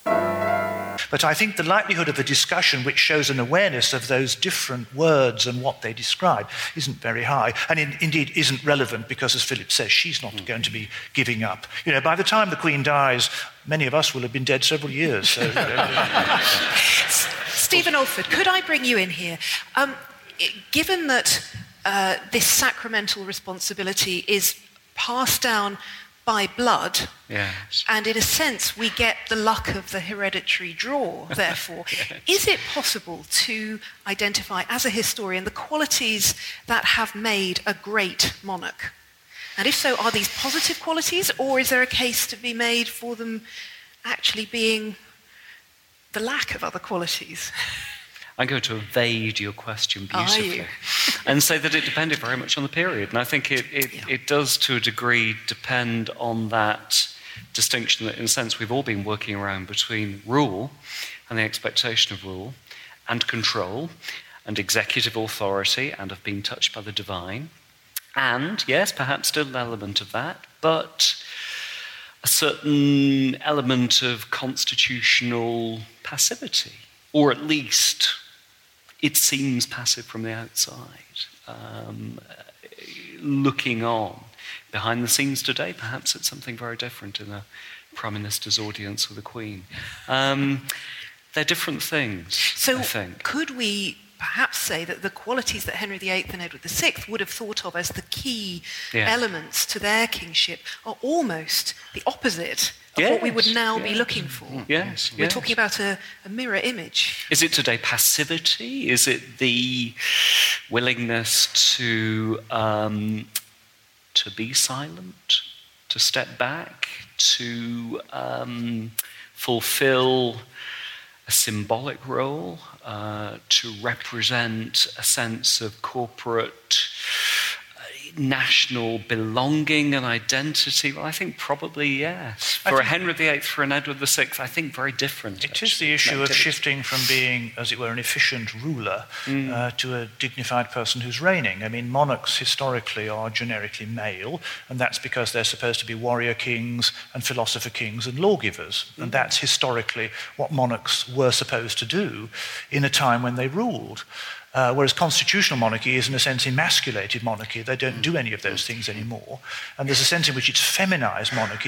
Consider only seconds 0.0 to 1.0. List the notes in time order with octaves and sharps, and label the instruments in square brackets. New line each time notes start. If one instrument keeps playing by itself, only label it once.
[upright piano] G2 F3 E5
E5
F5